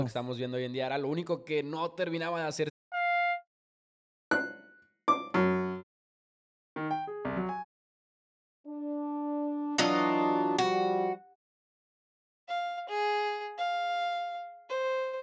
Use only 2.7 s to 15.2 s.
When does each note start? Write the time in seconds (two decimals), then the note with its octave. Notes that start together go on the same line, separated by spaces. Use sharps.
2.93 F5
4.31 F#6
5.08 D6
5.34 F#2
6.76 D#3
6.91 G5
7.07 G#4
7.25 C2
7.37 F#3
7.49 G#5
8.67 D4
9.78 E3 F#3 D4 F4 D#5
10.58 F3 G3 F#4
12.48 F5
12.89 G#4
13.58 F5
14.69 C5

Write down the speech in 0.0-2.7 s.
Claro. que estamos viendo hoy en día. Era lo único que no terminaba de hacer